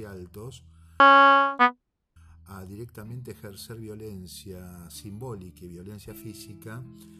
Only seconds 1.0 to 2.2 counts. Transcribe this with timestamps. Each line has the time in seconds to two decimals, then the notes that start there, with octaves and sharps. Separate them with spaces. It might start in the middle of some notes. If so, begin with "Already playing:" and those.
Already playing: C#4
1.60 B3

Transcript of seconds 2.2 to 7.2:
a directamente ejercer violencia simbólica y violencia física